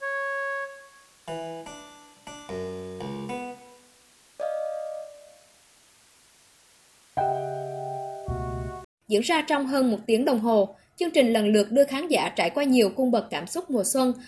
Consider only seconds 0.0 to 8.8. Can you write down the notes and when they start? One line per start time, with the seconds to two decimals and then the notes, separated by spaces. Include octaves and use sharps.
0.02 C#5
1.28 E3
1.66 D4
2.27 D4
2.49 F#2
3.01 C#2
3.29 B3
4.40 D5 D#5 F5
7.17 C#3 G4 D#5 E5 F#5 G5
8.28 C#2 B2 A3 F#4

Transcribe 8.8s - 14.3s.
Diễn ra trong hơn một tiếng đồng hồ, chương trình lần lượt đưa khán giả trải qua nhiều cung bậc cảm xúc mùa xuân